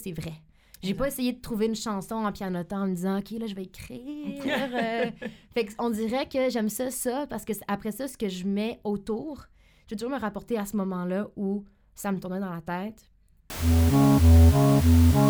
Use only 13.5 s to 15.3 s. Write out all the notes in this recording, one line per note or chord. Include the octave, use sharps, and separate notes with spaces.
E2
C#3 G#3 C#4
E2
C#3 G#3 C#4
E2
C#3 G#3 C#4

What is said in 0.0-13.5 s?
c'est vrai. J'ai pas essayé de trouver une chanson en pianotant en me disant, OK, là, je vais écrire. euh. fait qu'on dirait que j'aime ça, ça, parce que après ça, ce que je mets autour je vais toujours me rapporter à ce moment-là où ça me tournait dans la tête,